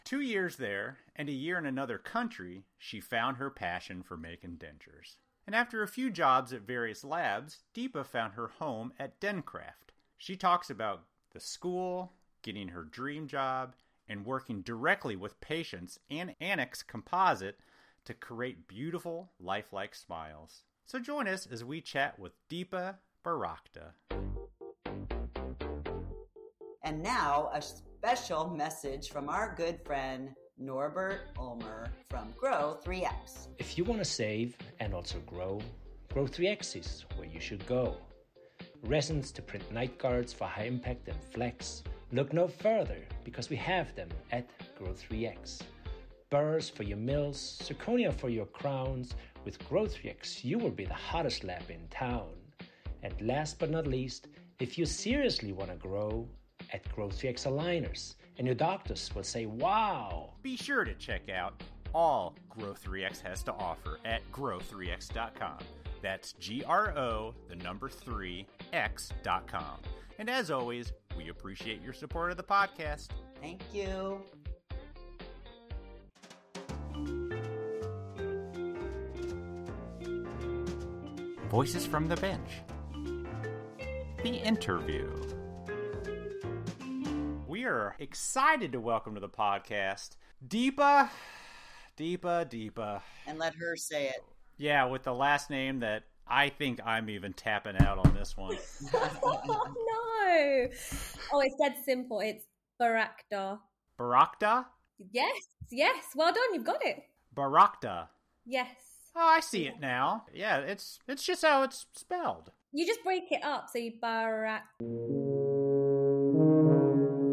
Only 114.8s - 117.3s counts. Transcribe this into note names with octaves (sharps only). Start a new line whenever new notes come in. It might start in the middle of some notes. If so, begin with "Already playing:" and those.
Already playing: A#2
C#3
D#3
C#3
C#3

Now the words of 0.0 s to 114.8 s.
Two years there and a year in another country, she found her passion for making dentures. And after a few jobs at various labs, Deepa found her home at Dencraft. She talks about the school, getting her dream job, and working directly with patients and Annex Composite to create beautiful, lifelike smiles. So join us as we chat with Deepa Barakta. And now, a special message from our good friend Norbert Ulmer from Grow 3X. If you want to save and also grow, Grow 3X is where you should go. Resins to print night guards for high impact and flex. Look no further because we have them at Grow 3X. Burrs for your mills, zirconia for your crowns. With Grow 3X, you will be the hottest lab in town. And last but not least, if you seriously want to grow, at Grow 3X Aligners, and your doctors will say, Wow! Be sure to check out all Grow3X has to offer at grow3x.com. That's G R O, the number 3, X.com. And as always, we appreciate your support of the podcast. Thank you. Voices from the Bench. The interview. We are excited to welcome to the podcast Deepa, Deepa, Deepa. And let her say it. Yeah, with the last name that I think I'm even tapping out on this one. oh, no. Oh, it's dead simple. It's Barakda. Barakda? Yes, yes. Well done. You've got it. Barakda. Yes. Oh, I see it now. Yeah, it's it's just how it's spelled. You just break it up. So you Barakda.